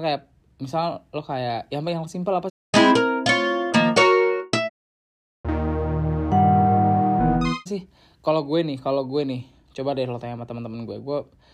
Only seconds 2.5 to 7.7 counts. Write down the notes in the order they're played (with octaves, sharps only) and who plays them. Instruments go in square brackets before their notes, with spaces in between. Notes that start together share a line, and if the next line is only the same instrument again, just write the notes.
[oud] G#3 C4 E4
A#4
F4 C#5
D#3 F3 A#3
F#4 A#4 C#5
E5
[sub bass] D#2 [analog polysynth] A#2 D#3
[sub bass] G2 [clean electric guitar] G3 [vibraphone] F#5
[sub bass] G#2
[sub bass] F#1 [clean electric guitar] E3 B3
[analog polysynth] C6 D#6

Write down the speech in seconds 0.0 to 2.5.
kayak misal lo kayak yang yang simpel apa